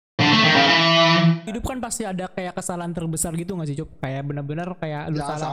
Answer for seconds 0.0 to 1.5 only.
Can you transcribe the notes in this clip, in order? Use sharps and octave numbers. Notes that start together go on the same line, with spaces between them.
D3
A3
D#3
C#3
E3